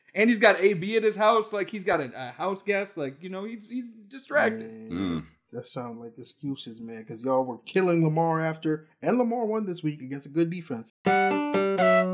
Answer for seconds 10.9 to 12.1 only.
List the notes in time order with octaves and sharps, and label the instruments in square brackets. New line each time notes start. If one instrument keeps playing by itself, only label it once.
[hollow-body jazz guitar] G3 [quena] F#5
[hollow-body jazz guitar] D4
G3
[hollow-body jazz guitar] F#3 [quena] E5 F#5